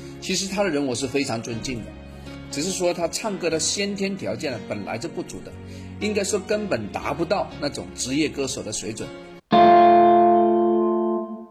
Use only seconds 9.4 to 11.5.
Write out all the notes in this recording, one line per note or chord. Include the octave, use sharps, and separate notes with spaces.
A3 F4